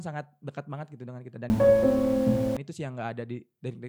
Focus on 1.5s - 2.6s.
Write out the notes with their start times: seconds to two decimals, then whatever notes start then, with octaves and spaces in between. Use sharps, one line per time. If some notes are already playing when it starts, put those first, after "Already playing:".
Already playing: A2
1.60 C#5
1.83 C4
2.26 A2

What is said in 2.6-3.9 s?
itu sih yang nggak ada di, dari